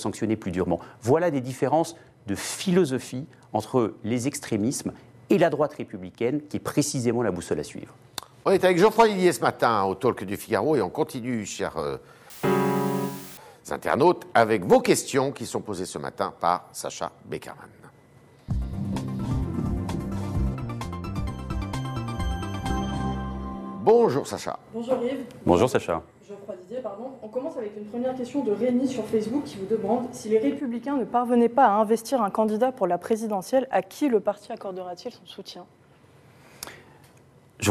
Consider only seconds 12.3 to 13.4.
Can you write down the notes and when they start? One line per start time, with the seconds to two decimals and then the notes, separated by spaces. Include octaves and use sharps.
12.43 C#3 F#3 G3 G#4